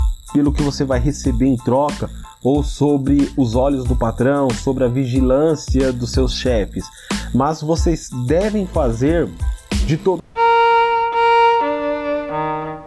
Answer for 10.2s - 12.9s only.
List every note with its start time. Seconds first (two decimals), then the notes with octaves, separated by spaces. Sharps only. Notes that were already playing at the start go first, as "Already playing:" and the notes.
10.37 A#4
11.14 A#4
11.63 D4
12.32 D#3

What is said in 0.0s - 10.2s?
pelo que você vai receber em troca ou sobre os olhos do patrão, sobre a vigilância dos seus chefes, mas vocês devem fazer de todo